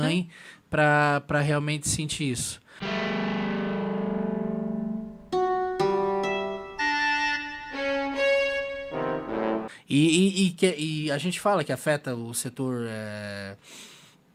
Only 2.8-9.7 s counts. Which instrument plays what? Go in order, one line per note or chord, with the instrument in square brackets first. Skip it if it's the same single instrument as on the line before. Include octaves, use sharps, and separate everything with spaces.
[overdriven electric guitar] G3 A3
[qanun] F#4
G3
E5
[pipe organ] D4 A5 A6 A#6
[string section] C#4
C#5
[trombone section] C3 D#3 F3 B3 C4
C2 F#2 A2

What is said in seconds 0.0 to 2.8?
mãe pra, pra realmente sentir isso.